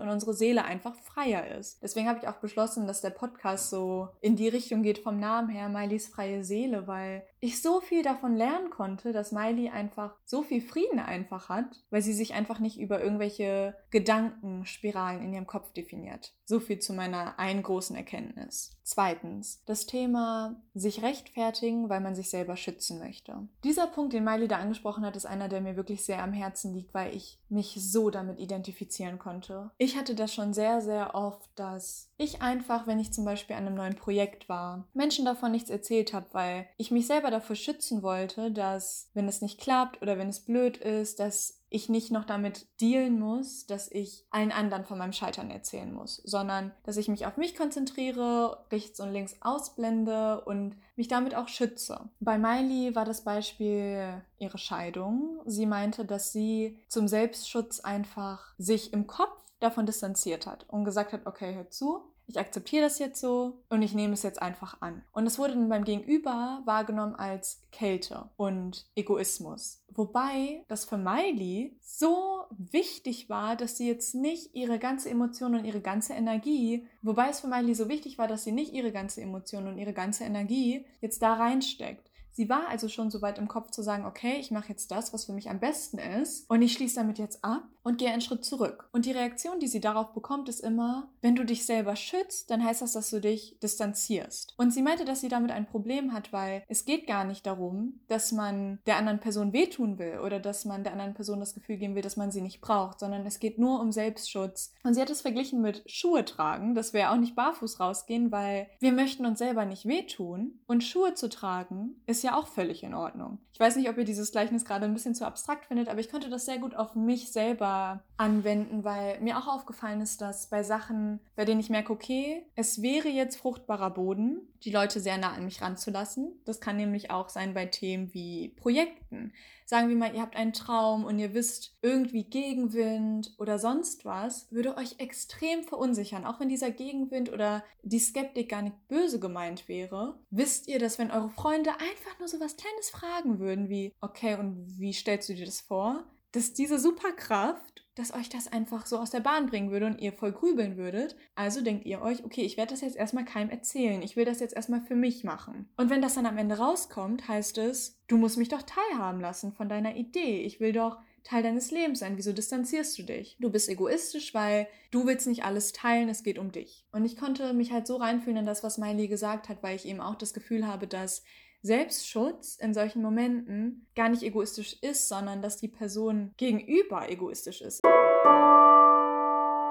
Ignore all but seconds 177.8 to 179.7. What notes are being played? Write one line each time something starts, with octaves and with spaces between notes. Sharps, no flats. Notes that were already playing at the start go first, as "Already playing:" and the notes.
B4 C#5 E5
D4 D5